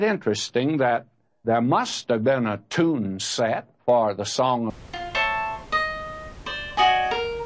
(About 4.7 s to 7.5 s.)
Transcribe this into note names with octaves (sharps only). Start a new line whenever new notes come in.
F4
C5 C#5 E5 A5
D#5
C5 D5
F#4 D5 D#5 G#5
A#4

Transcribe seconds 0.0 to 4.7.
interesting that there must have been a tune set for the Song